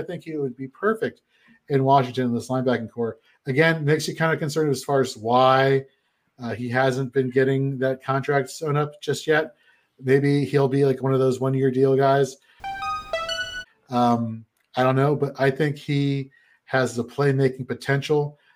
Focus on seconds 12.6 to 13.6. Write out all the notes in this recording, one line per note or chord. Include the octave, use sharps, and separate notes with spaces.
G5
D#6
E5
F#6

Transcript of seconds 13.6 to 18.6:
Um, I don't know, but I think he has the playmaking potential